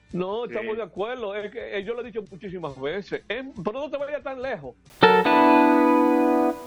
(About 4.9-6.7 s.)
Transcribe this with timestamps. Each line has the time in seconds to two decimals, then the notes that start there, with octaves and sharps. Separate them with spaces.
5.03 F#3 A4 A#4 A5
5.25 B3 D4 E4 B4 A5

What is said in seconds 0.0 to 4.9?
No, estamos de acuerdo. Es que yo lo he dicho muchísimas veces. pero no te vayas tan lejos.